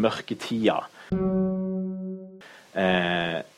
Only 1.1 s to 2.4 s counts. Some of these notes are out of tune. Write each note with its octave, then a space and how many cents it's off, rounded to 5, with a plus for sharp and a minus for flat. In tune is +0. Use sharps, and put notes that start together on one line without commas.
F#3 +25